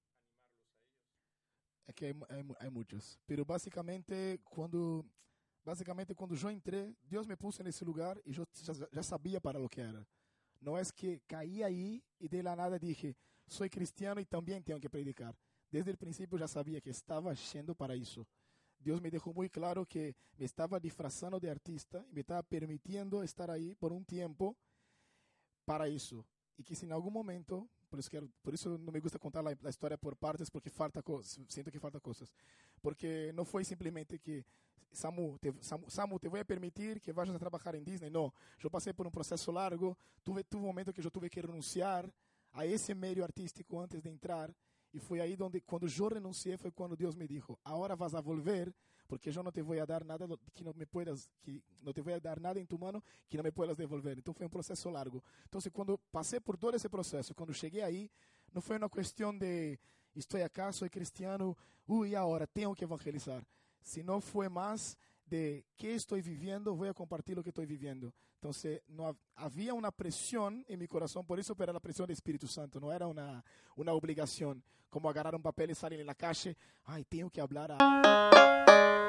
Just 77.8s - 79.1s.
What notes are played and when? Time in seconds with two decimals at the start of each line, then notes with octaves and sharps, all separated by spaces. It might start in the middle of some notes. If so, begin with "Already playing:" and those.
Already playing: C#4
78.04 G#3
78.32 D5
78.36 C#4 F5
78.67 G#3 D5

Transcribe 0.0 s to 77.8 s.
animarlos a ellos. É que hay, hay hay muchos. Pero básicamente cuando, básicamente cuando yo entré, Dios me puso en ese lugar y yo ya, ya sabía para lo que era. No es que caí ahí y de la nada dije, soy cristiano y también tengo que predicar. Desde el principio ya sabía que estaba yendo para eso. Dios me dejó muy claro que me estaba disfrazando de artista y me estaba permitiendo estar ahí por un tiempo para isso. E que se em algum momento, por isso, quero, por isso não me gusta contar a, a história por partes, porque falta coisas, sinto que falta coisas. Porque não foi simplesmente que, Samu te, te vou permitir que vayas a trabalhar em Disney. Não, eu passei por um processo largo, tuve, tuve um momento que eu tive que renunciar a esse meio artístico antes de entrar, e foi aí onde, quando eu renunciei, foi quando Deus me disse: agora vas a volver, porque eu não te vou dar nada que não me puedas, que não te vou dar nada em tu mano que não me puedas devolver. Então foi um processo largo. Então, quando passei por todo esse processo, quando cheguei aí, não foi uma questão de estou acá, sou cristiano, uh, e agora tenho que evangelizar. Sino foi mais de que estou vivendo, vou a compartilhar o que estou vivendo. Então, não ha- havia uma pressão em meu coração, por isso era a pressão do Espírito Santo, não era uma uma obrigação, como agarrar um papel e sair na caixa, ai, tenho que falar a